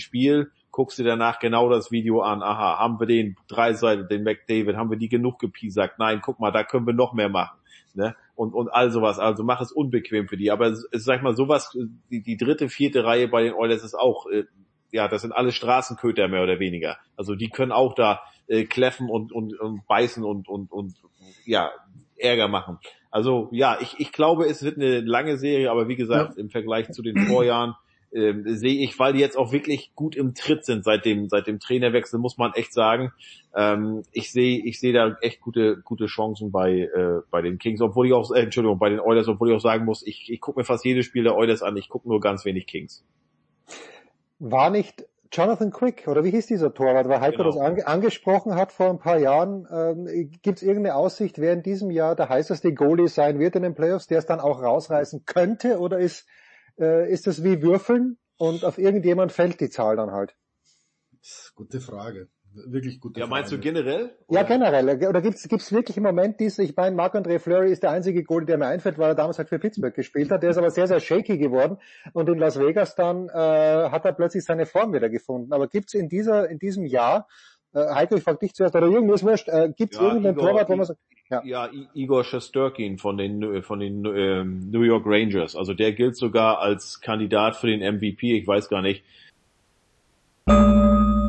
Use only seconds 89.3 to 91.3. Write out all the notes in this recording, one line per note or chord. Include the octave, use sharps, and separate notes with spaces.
A#1 G#3 A3 D5 D#6